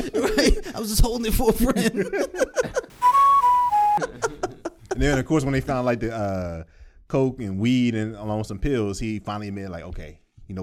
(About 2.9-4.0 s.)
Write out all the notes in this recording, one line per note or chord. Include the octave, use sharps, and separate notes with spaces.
B5
C#6
B5
G#5